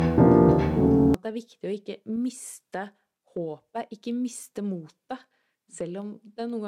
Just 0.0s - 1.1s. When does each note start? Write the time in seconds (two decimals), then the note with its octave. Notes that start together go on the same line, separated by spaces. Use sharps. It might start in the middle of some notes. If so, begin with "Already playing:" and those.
Already playing: E2
0.18 C3 F3 A#3 D4
0.47 D#2
0.77 C#3 F#3 A3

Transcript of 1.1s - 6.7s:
at det er viktig å ikke miste håpet, ikke miste motet, selv om det noen